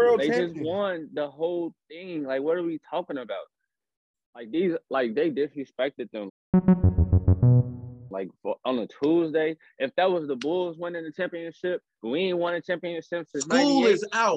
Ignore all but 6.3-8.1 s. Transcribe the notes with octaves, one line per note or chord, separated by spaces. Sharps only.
F#3
F#3
F#2
E2
F#2
F#2
B2